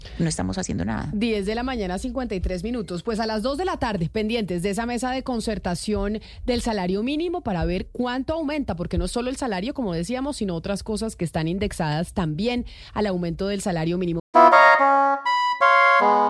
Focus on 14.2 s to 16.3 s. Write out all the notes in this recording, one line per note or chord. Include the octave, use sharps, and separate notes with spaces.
B3 E4 F4
C#5 D#5 F5 A#5
C#4
B5
C#5 F5 C6
G#3 B3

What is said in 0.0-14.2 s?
No estamos haciendo nada. 10 de la mañana, 53 minutos. Pues a las 2 de la tarde, pendientes de esa mesa de concertación del salario mínimo para ver cuánto aumenta, porque no solo el salario, como decíamos, sino otras cosas que están indexadas también al aumento del salario mínimo.